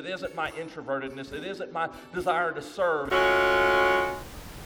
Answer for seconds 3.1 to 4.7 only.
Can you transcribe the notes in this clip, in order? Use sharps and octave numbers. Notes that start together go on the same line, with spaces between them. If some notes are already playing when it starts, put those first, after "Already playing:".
G#3 A3 C#4 F4 F#4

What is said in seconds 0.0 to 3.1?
It isn't my introvertedness. It isn't my desire to serve.